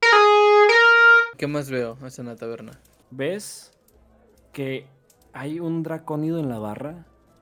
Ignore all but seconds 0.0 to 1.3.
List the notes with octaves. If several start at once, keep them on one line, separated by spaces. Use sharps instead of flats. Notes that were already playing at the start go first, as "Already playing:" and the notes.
A#4
G#4
A#4